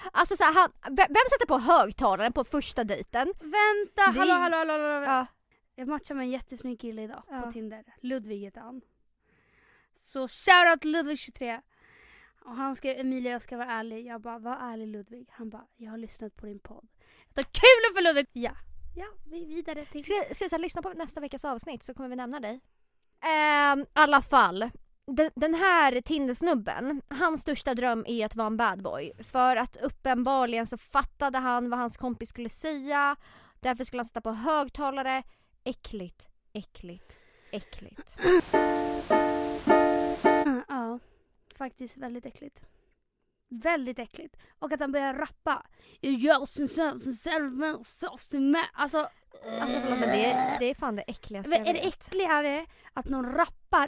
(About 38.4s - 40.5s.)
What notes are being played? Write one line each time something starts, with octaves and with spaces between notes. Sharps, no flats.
D4 F4 A4 D#5
D4 F4 A4 D#5
D4 F4 A4 D#5
D4 F4 A4 D#5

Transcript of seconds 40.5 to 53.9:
ja, faktiskt väldigt äckligt. Väldigt äckligt. Och att han börjar rappa. Alltså Alltså förlåt men det, det är fan det äckligaste Men jag är det vet. äckligare att någon rappar?